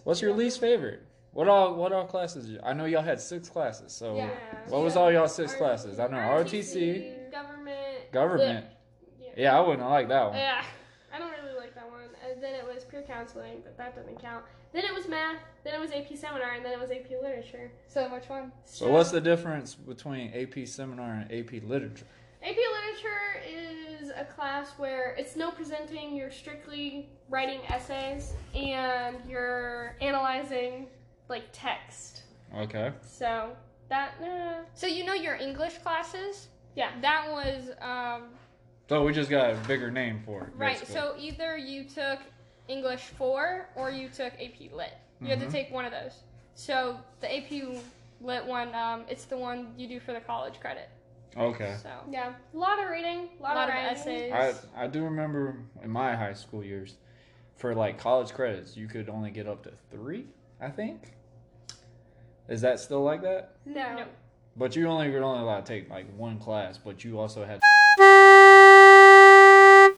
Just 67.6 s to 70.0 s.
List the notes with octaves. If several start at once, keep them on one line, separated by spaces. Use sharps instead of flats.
G#5
G4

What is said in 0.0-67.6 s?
What's your least favorite? What all what all classes? you- I know y'all had six classes. So Yeah. what was all y'all six classes? I know ROTC, ROTC, government. government. Yeah. Yeah, I wouldn't like that one. Yeah. I don't really like that one. And then it was peer counseling, but that doesn't count. Then it was math. Then it was AP seminar, and then it was AP literature. So much fun. So what's the difference between AP seminar and AP literature? AP literature is a class where it's no presenting. You're strictly writing essays, and you're analyzing like text. Okay. So that. Uh, So you know your English classes? Yeah. That was um, So we just got a bigger name for it. right. basically. So either you took English four or you took AP Lit. You had Mhm. to take one of those. So the AP Lit one, um, it's the one you do for the college credit. Okay. So yeah. A lot of reading. A lot, Lot of, of writing. essays. I I do remember in my high school years, for like college credits, you could only get up to three. I think. Is that still like that? No. No. But you only were only allowed to take like one class, but you also had